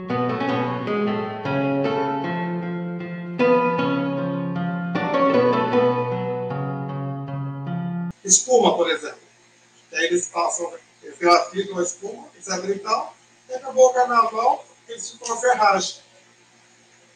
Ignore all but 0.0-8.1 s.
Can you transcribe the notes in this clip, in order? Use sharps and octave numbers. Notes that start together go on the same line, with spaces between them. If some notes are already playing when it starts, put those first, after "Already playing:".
Already playing: F#3
B2 B3
A2 A3
C#4
B2 B3
F#3
G#3
A2 A3
C#3 F#3 C#4
C#3 A3 A4
F3
F3
F3
F3 B3 B4
C#3 C#4 C#5
F3
F3
F#3 D4 D5
C#4 C#5
A4
B2 B3 B4
A3 A4
B2 B3 B4
F#3
C#3
C#3
C#3
F3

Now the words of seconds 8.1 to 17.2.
Espuma, por exemplo. E aí eles passam, eles grafitam a espuma, etc. e tal, e acabou o carnaval, eles ficam na ferragem.